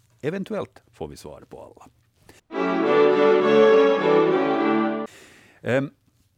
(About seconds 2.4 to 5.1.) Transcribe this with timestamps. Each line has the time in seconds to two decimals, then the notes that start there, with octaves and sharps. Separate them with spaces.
2.53 F#3 A3 C#4 E4 G4
2.82 D3 G3 B3 D4 F#4 A4
3.12 G3 D4 F#4 A4
3.41 D3 A3 D4 A4 C#5
3.71 G3 C#4
4.00 E3 G3 D4 F#4 A4
4.29 D3 A3 C#4 E4 G4
4.59 D3 A3 D4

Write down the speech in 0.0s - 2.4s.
Eventuellt får vi svar på alla.